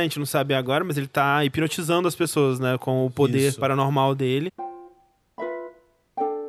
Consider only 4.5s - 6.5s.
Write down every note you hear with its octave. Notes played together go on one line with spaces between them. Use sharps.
F4 C5 G5
F4 B4 E5 B5
D4 A4 D5 G5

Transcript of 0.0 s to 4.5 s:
A gente não sabe agora, mas ele tá hipnotizando as pessoas, né? Com o poder Isso. paranormal dele.